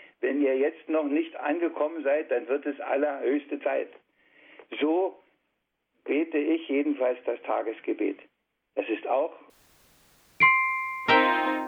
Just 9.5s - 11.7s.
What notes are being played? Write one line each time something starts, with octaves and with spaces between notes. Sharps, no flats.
C6 C7 D7
C4 D#4 F4 A#4 E5 G5